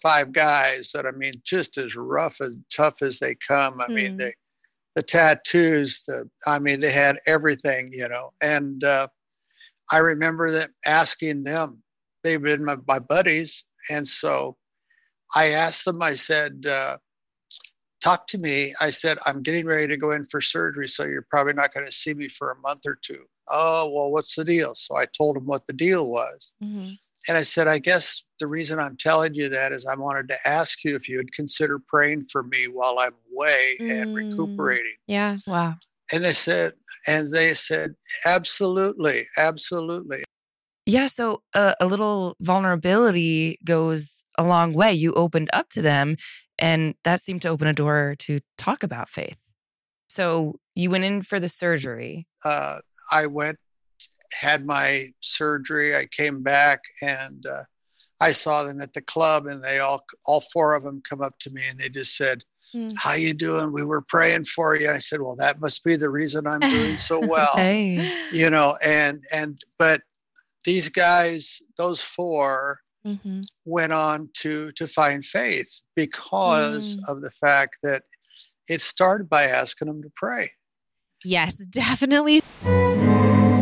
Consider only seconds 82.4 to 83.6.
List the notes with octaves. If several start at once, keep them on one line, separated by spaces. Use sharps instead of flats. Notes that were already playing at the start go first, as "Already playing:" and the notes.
F#2 B4
G#2 D3 B3 C5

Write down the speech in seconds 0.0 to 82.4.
five guys that I mean, just as rough and tough as they come. I mean, Hmm. they the tattoos, the I mean, they had everything, you know, and uh, I remember that asking them. They've been my, my buddies, and so I asked them. I said, uh, "Talk to me." I said, "I'm getting ready to go in for surgery, so you're probably not going to see me for a month or two. Oh, well, what's the deal? So I told them what the deal was, mhm. And I said, "I guess the reason I'm telling you that is I wanted to ask you if you would consider praying for me while I'm away and Mm. recuperating." Yeah. Wow. And they said, and they said, "Absolutely, absolutely." Yeah. So uh, a little vulnerability goes a long way. You opened up to them, and that seemed to open a door to talk about faith. So you went in for the surgery. uh, I went, had my surgery. I came back and uh, I saw them at the club, and they all, all four of them, come up to me and they just said, Mm. "How you doing? We were praying for you." And I said, "Well, that must be the reason I'm doing so well." Hey. You know, and and but these guys, those four, Mhm. went on to to find faith because Mm. of the fact that it started by asking them to pray. Yes, definitely